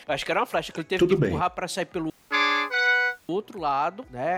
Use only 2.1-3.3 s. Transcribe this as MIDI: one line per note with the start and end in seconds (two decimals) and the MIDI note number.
2.32 2.64 62
2.32 2.64 68
2.32 2.64 73
2.32 2.64 84
2.32 2.64 86
2.71 3.09 71
2.71 3.09 78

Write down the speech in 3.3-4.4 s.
outro lado, né?